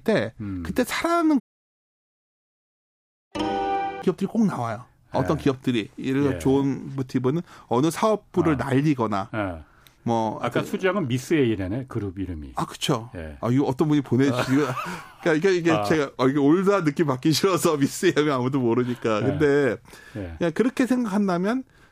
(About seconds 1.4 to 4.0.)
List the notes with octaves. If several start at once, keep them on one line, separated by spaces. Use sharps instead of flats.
D4 D#4 G4 B4 G5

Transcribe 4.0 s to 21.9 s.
기업들이 꼭 나와요. 어떤 네. 기업들이 예를 들어 예. 좋은 모티브는 어느 사업부를 아. 날리거나 예. 뭐 아까 그, 수지양은 미스 A라네 그룹 이름이. 아 그렇죠. 예. 아 이거 어떤 분이 보내주시고 그러니까 이게 이게 아. 제가 어, 이게 올다 느낌 받기 싫어서 미스 A면 아무도 모르니까. 예. 근데 예. 그냥 그렇게 생각한다면